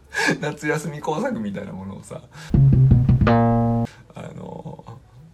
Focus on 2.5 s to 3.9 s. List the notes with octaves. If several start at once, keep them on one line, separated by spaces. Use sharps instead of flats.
C#3
C3
B2
B2
A2
A#2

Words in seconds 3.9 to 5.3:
あの